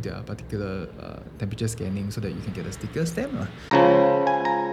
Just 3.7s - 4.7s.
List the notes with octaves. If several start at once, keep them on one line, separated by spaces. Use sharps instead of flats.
C#2 C#3 F3 A#5
G#5
A#5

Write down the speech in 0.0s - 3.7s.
their particular uh, temperature scanning so that you can get a sticker stamp. lah.